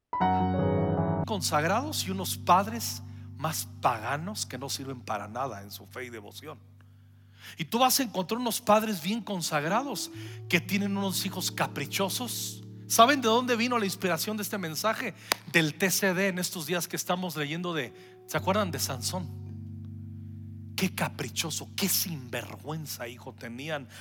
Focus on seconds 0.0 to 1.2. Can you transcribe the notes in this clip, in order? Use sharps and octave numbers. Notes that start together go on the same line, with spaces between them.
B5
F#2 F#5 A#5
F#2
C#5
G#1 G#4 B4
E3
E3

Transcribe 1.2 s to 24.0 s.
consagrados y unos padres más paganos que no sirven para nada en su fe y devoción. Y tú vas a encontrar unos padres bien consagrados que tienen unos hijos caprichosos ¿Saben de dónde vino la inspiración de este mensaje? Del TCD en estos días que estamos leyendo de, ¿se acuerdan de Sansón? Qué caprichoso, qué sinvergüenza hijo tenían